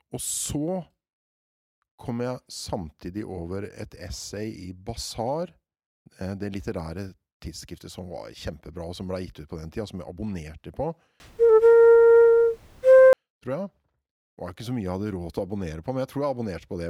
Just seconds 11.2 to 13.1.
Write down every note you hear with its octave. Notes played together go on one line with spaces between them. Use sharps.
A#4
A4
A#4
C5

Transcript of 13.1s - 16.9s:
tror jeg. Det var ikke så mye jeg hadde råd til å abonnere på, men jeg tror jeg abonnerte på det.